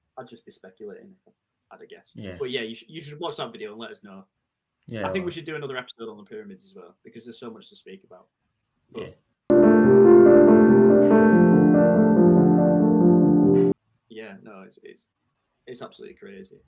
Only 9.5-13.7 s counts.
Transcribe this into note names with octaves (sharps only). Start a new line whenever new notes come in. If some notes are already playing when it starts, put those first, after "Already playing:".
Already playing: C3 A3 D4 F4
A3
C3
F4
D4
A3
C3
D4
A3
F3
D3
D4
A3
F3
D3
D4
A3
F3
D3
C3